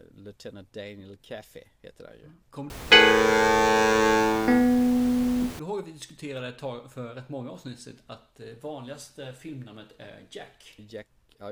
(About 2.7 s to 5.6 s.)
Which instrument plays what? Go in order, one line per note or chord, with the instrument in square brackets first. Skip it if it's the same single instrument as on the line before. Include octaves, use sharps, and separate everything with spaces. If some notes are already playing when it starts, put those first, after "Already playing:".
[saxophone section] A2 [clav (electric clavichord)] G#4 B4 F#5 [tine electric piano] A#4
[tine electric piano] B3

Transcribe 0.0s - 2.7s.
Lieutenant Daniel Kaffe heter han ju. Kommer